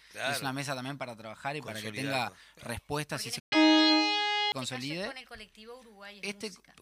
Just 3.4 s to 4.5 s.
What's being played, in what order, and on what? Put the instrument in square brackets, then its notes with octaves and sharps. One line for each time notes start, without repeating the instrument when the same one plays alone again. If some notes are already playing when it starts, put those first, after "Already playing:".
[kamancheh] D#4 [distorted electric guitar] G#4